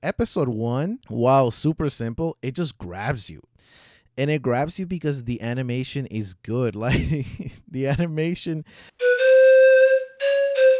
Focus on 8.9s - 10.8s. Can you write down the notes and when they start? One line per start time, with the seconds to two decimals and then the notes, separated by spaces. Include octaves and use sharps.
9.00 B4
9.18 C5
10.21 C#5
10.56 C5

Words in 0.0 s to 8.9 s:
Episode one wow super simple it just grabs you. And it grabs you because the animation is good. Like the animation